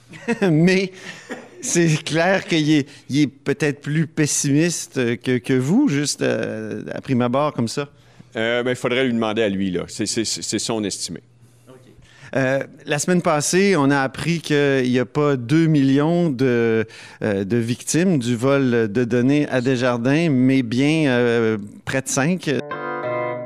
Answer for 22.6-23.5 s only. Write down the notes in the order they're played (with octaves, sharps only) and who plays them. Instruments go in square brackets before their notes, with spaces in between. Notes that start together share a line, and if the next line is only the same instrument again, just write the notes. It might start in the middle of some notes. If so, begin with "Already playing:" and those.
Already playing: [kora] D3
[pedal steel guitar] B3 F4 C5
[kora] B2 [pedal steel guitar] B3 F4 C5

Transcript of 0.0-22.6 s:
Mais c'est clair qu'il est, peut-être plus pessimiste que, que vous, juste à, à prime abord comme ça. Euh, ben, il faudrait lui demander à lui, là. C'est son estimé. Euh, la semaine passée, on a appris qu'il n'y a pas 2 millions de, euh, de, victimes du vol de données à Desjardins, mais bien euh, près de 5,